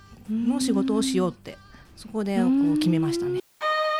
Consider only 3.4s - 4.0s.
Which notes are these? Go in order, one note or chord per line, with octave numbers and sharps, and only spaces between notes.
D#5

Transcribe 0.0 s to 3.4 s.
の仕事をしようってそこでこう決めましたね。